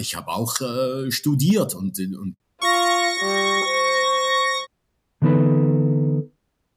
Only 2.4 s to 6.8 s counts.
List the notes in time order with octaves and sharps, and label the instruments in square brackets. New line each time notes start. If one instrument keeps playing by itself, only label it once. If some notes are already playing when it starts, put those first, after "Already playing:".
[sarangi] F4 [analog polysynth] C#6 A#6
[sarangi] G3
C5
[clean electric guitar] D3 E3 B3 D#4 A4 B4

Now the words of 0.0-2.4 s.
Ich habe auch äh, studiert und, und